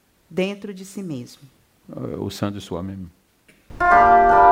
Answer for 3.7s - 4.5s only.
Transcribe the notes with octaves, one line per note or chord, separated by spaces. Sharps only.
F4
G3 A#3 D4 G4
G3 A#3 D4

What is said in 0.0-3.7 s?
dentro de si mesmo. euh, au sein de soi-même.